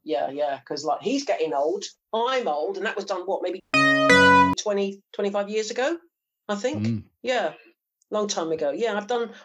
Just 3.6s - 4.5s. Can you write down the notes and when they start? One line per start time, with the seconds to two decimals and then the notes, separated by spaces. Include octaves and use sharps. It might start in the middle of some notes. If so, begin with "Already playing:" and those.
3.73 C#3 D#5
4.09 F#2 B4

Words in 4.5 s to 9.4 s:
20, 25 years ago, I think. Mm. Yeah, long time ago. Yeah, I've done.